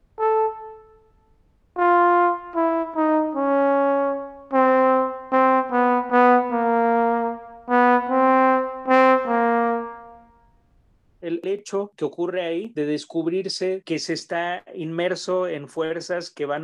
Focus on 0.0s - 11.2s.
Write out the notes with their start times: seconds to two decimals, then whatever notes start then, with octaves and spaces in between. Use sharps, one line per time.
0.19 A4
1.77 F4
2.56 E4
2.96 D#4
3.35 C#4
4.53 C4
5.32 C4
5.72 B3
6.11 B3
6.51 A#3
7.69 B3
8.09 C4
8.88 C4
9.27 A#3